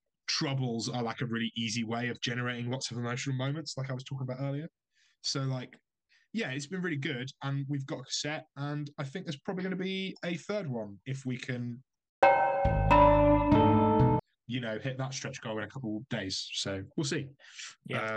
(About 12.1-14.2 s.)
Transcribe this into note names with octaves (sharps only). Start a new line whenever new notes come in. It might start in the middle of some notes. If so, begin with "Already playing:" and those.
C#5 G5 A#5
G#1
D4 A#5 B5
G#2 A3 D#4 A4
B2 E3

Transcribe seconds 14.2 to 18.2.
you know, hit that stretch goal in a couple of days. So we'll see. Yeah.